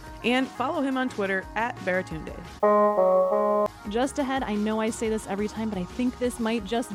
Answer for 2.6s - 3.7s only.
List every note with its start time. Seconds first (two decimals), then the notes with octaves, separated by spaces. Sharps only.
2.63 G#3
2.97 F#3
3.32 G#3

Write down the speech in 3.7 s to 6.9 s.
Just ahead, I know I say this every time, but I think this might just